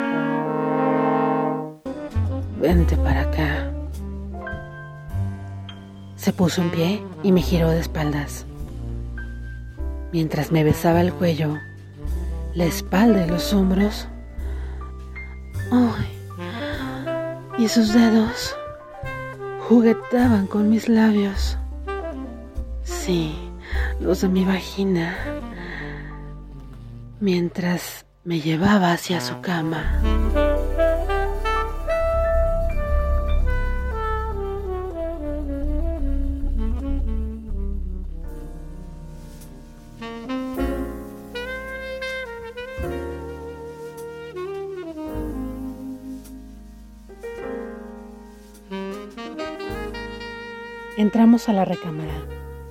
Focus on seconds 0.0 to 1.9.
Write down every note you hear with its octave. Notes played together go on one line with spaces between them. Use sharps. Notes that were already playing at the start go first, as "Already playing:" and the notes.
Already playing: A#3 C#4
D#3
A3 C4